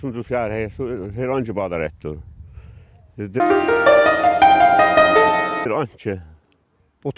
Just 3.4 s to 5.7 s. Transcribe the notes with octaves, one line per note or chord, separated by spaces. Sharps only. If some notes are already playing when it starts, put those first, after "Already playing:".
Already playing: D#4 F4
G4
A#4
D5
D#5
F5
G5
F5
D#5
D#5
A4